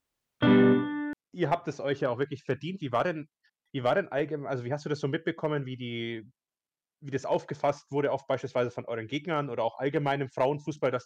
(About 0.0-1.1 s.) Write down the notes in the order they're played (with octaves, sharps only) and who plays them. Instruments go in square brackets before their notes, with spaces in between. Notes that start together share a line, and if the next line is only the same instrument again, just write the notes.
[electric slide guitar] B2 G3 D4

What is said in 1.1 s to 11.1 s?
ihr habt es euch ja auch wirklich verdient. Wie war denn, wie war denn allgemein, also wie hast du das so mitbekommen, wie die, wie das aufgefasst wurde, auch beispielsweise von euren Gegnern oder auch allgemein im Frauenfußball, dass